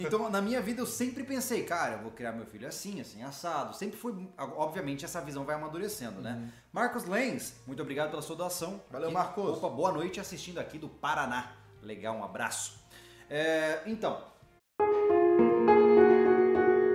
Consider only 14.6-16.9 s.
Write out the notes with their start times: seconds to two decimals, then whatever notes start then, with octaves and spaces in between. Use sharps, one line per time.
14.80 G#4
15.10 F4
15.39 A#3
15.68 G#4
15.97 F#4
16.25 F#4
16.55 F#4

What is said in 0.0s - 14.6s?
Então, na minha vida, eu sempre pensei, cara, eu vou criar meu filho assim, assim, assado. Sempre foi. Obviamente, essa visão vai amadurecendo, né? Uhum. Marcos Lenz, muito obrigado pela sua doação. Valeu, Aqui- Marcos. Opa, boa noite assistindo aqui do Paraná. Legal, um abraço. É, então,